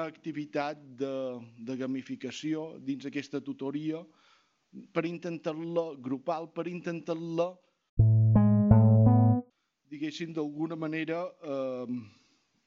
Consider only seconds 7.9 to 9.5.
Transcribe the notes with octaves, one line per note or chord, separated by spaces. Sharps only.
A2
G#3
A2
B3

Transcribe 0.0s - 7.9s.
activitat de, de gamificació dins aquesta tutoria per intentar-la grupal, per intentar-la,